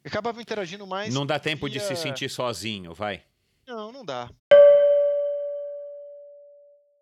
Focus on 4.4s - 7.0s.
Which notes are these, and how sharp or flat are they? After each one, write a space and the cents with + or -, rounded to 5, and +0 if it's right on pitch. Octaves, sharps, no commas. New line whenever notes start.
D5 -35